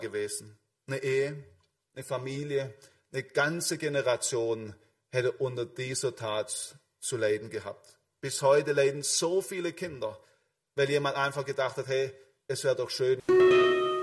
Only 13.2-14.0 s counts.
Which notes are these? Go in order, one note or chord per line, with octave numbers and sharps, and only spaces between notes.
F#4
E5
D#5